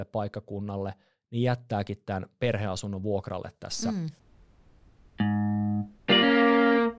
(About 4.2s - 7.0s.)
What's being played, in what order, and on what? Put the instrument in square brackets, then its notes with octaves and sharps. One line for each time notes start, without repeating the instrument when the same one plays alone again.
[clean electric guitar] G#2
[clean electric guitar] G3 F4 D5 [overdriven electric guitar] A#3
[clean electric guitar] C#4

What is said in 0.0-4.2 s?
paikkakunnalle, niin jättääkin tämän perheasunnon vuokralle tässä mm.